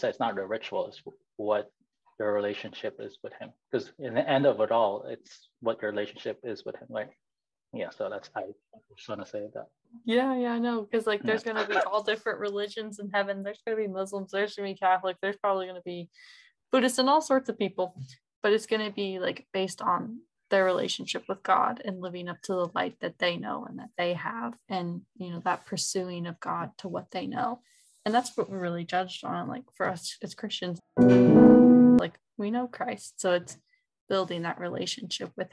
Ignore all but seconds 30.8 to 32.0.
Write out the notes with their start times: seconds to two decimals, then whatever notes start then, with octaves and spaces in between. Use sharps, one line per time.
30.97 B2 G3 B3 F#4 B4
31.26 D#3 A3 D#4
31.36 B3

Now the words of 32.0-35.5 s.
like we know christ so it's building that relationship with